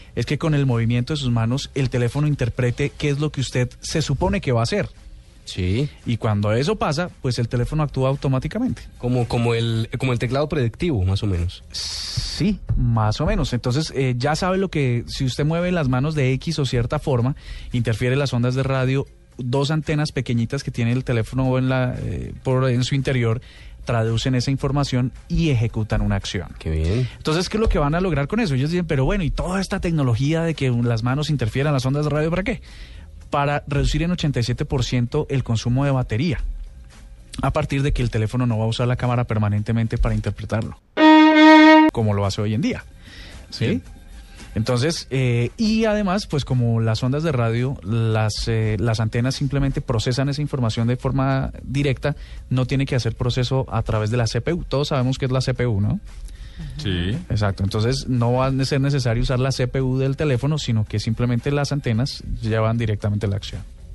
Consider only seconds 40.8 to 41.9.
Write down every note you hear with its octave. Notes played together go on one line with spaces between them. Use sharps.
D#4
D#4